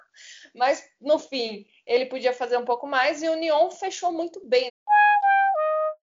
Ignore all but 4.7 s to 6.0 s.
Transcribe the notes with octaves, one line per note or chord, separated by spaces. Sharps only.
G#5
G5
D#5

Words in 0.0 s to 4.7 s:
mas no fim, ele podia fazer um pouco mais e o Union fechou muito bem